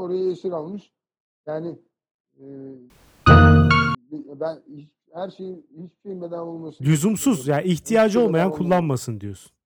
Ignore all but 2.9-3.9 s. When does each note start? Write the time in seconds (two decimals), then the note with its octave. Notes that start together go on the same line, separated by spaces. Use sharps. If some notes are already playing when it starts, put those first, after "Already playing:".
3.26 F2 C3 D#3 A#3 D#6 F#6
3.71 C#6 F6